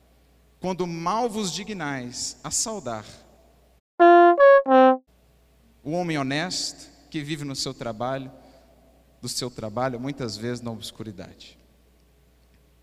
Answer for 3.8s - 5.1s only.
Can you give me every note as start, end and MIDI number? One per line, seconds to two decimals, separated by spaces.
4.00 4.31 65
4.38 4.57 73
4.69 4.91 60